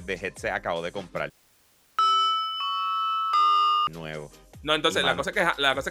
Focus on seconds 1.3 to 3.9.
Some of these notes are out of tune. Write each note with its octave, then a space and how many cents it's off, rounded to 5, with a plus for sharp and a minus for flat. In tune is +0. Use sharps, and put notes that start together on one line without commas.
E6 -15
C#6 +15
D#6 -40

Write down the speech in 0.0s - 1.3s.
de headset acabo de comprar